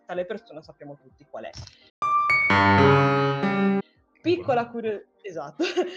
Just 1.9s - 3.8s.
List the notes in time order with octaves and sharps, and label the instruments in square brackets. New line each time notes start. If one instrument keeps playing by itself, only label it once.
[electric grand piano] D6
C#7
G2
C#3
G3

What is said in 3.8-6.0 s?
Piccola, curio- esatto.